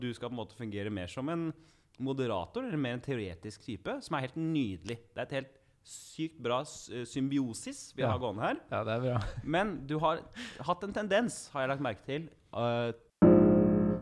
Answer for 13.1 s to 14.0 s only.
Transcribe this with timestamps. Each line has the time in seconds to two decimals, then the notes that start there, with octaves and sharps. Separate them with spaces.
13.22 A#1 G#2 F3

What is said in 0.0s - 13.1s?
du skal på en måte fungere mer som en moderator, eller mer en teoretisk type, som er helt nydelig. Det er et helt sykt bra eh, symbiosis vi Ja. har gående her. Ja, det er bra. Men du har hatt en tendens, har jeg lagt merke til, eh,